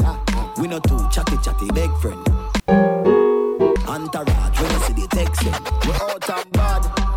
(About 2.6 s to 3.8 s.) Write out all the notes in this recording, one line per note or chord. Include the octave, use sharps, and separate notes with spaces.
F3 G3 A#4 C#5 G5
B3 F#4 G#4 A#4
E4 F#4 G4 A#4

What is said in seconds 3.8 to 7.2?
Entourage, when you see the text them. We out and bad,